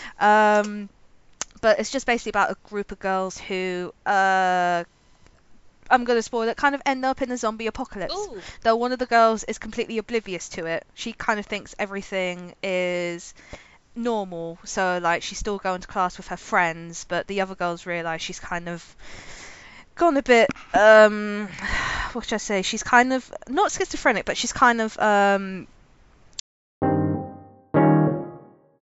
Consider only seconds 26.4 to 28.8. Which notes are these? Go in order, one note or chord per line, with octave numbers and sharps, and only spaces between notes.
G2 D#3 G3 C4
D#3 G3 C#4 F4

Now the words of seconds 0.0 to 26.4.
Um, but it's just basically about a group of girls who uh. I'm gonna spoil it. Kind of end up in a zombie apocalypse Ooh. though one of the girls is completely oblivious to it. She kind of thinks everything is normal. So like she's still going to class with her friends, but the other girls realise she's kind of gone a bit um what should I say? She's kind of not schizophrenic, but she's kind of um